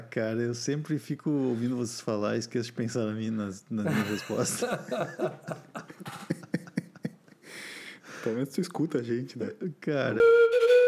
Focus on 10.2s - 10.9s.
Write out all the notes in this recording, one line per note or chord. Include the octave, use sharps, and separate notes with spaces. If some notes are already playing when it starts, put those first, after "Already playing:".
Already playing: A#4
B4
A#4
B4